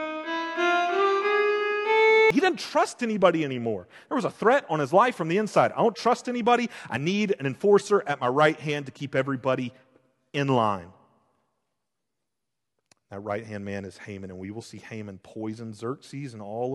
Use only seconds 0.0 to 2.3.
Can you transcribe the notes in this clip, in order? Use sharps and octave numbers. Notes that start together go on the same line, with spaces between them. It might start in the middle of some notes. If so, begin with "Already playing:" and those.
Already playing: D#4
E4
F4
G4
G#4
A4